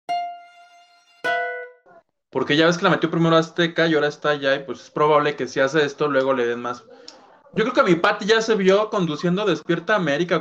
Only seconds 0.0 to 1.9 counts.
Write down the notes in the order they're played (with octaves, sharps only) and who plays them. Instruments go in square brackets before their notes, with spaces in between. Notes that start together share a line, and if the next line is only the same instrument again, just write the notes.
[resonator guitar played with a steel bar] F5
B4 E5 F5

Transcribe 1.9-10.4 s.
porque ya ves que la metió primero a Azteca y ahora está allá y pues es probable que si hace esto luego le den más. Yo creo que mi Patty ya se vio conduciendo Despierta América,